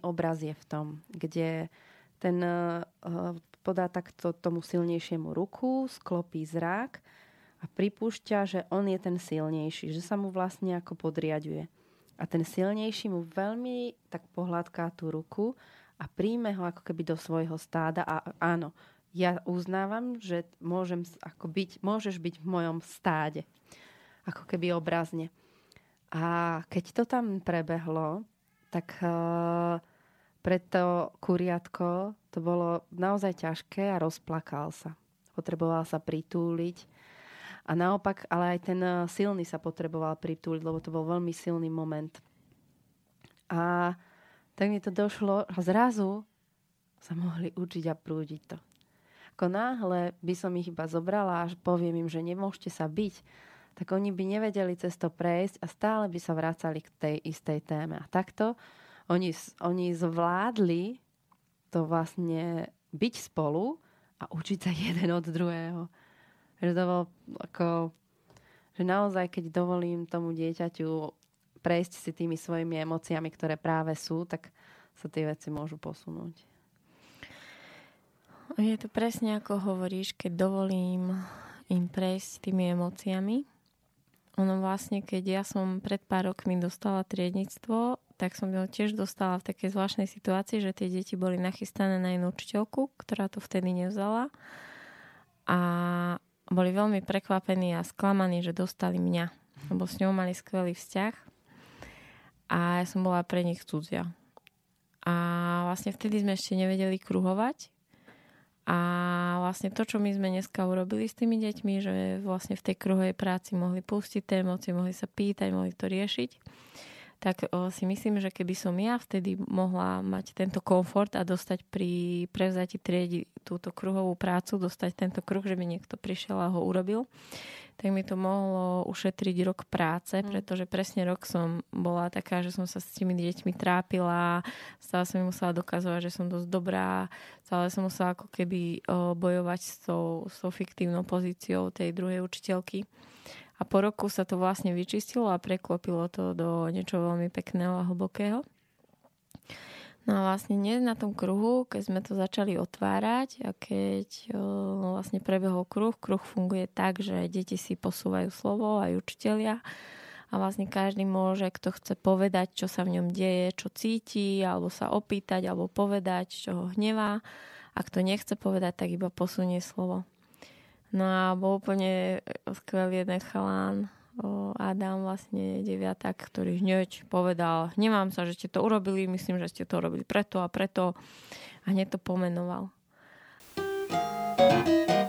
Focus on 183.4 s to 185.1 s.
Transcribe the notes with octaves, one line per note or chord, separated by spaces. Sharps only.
G4
D#3 G#3 F5
D#2 G#2 G3 A#3 C#5 F#5
F#2 A#2 C#3 A3 A#3 F4
E4 D#5
G3 A#3 A#4 C5 D#5 F#5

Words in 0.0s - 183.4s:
obraz je v tom, kde ten podá takto tomu silnejšiemu ruku, sklopí zrak a pripúšťa, že on je ten silnejší, že sa mu vlastne ako podriaduje. A ten silnejší mu veľmi tak pohľadká tú ruku a príjme ho ako keby do svojho stáda a áno, ja uznávam, že môžem ako byť, môžeš byť v mojom stáde. Ako keby obrazne. A keď to tam prebehlo, tak uh, pre to kuriatko to bolo naozaj ťažké a rozplakal sa. Potreboval sa pritúliť. A naopak, ale aj ten eh, silný sa potreboval pritúliť, lebo to bol veľmi silný moment. A tak mi to došlo a zrazu sa mohli učiť a prúdiť to. Ako náhle by som ich iba zobrala a poviem im, že nemôžete sa byť, tak oni by nevedeli cez to prejsť a stále by sa vracali k tej istej téme. A takto oni, oni zvládli to vlastne byť spolu a učiť sa jeden od druhého. Že to bolo ako, že naozaj, keď dovolím tomu dieťaťu prejsť si tými svojimi emóciami, ktoré práve sú, tak sa tie veci môžu posunúť. Je to presne ako hovoríš, keď dovolím im prejsť tými emóciami. Ono vlastne, keď ja som pred pár rokmi dostala triednictvo, tak som ho tiež dostala v takej zvláštnej situácii, že tie deti boli nachystané na jednu učiteľku, ktorá to vtedy nevzala. A boli veľmi prekvapení a sklamaní, že dostali mňa. Lebo s ňou mali skvelý vzťah a ja som bola pre nich cudzia. A vlastne vtedy sme ešte nevedeli kruhovať. A vlastne to, čo my sme dneska urobili s tými deťmi, že vlastne v tej kruhovej práci mohli pustiť tie emócie, mohli sa pýtať, mohli to riešiť, tak o, si myslím, že keby som ja vtedy mohla mať tento komfort a dostať pri prevzati triedi túto kruhovú prácu, dostať tento kruh, že by niekto prišiel a ho urobil, tak mi to mohlo ušetriť rok práce, mm. pretože presne rok som bola taká, že som sa s tými deťmi trápila, stále som musela dokazovať, že som dosť dobrá, stále som musela ako keby bojovať s tou, s tou fiktívnou pozíciou tej druhej učiteľky. A po roku sa to vlastne vyčistilo a preklopilo to do niečo veľmi pekného a hlbokého. No a vlastne dnes na tom kruhu, keď sme to začali otvárať a keď vlastne prebehol kruh, kruh funguje tak, že deti si posúvajú slovo aj učitelia a vlastne každý môže, kto chce povedať, čo sa v ňom deje, čo cíti, alebo sa opýtať, alebo povedať, čo ho hnevá. A kto nechce povedať, tak iba posunie slovo. No a bol úplne skvelý jeden chalán, Adam vlastne deviatak, ktorý hneď povedal, nemám sa, že ste to urobili, myslím, že ste to urobili preto a preto a hneď to pomenoval.